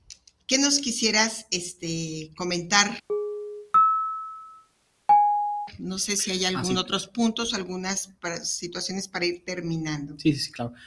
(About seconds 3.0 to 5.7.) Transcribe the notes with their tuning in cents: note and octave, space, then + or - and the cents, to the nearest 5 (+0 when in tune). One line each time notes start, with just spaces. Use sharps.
G#4 +5
E6 -25
G#5 -5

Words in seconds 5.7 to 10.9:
No sé si hay ah, algún otros puntos, algunas situaciones para ir terminando. Sí, sí, claro.